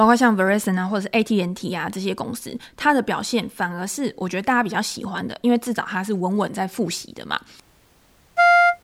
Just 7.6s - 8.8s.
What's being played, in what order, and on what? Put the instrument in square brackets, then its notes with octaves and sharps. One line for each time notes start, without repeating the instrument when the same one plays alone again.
[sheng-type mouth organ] F5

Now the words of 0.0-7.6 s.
包括像 Verizon 啊，或者是 AT&T 啊这些公司，它的表现反而是我觉得大家比较喜欢的，因为至少它是稳稳在复习的嘛。